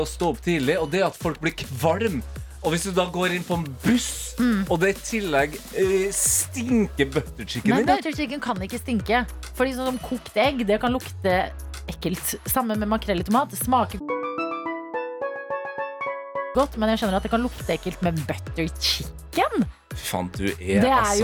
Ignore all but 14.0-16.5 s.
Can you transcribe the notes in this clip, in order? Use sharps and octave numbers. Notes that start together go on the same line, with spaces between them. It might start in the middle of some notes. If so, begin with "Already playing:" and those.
Already playing: D4
B4 C#6
D6
E4 E6
D6
E4 B5
B4 A5
C#5 G#5
G#5
C#5 A5
G#5
C#5 A5
C#6
C#5 B5
C#5 B5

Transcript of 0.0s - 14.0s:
å stå opp tidlig, og det er at folk blir kvalm. Og hvis du da går inn på en buss, Mm. og det i tillegg eh, stinker butter chicken Men butter chicken kan ikke stinke. Fordi sånn som kokt egg, det kan lukte ekkelt. Samme med makrell i tomat. Smaker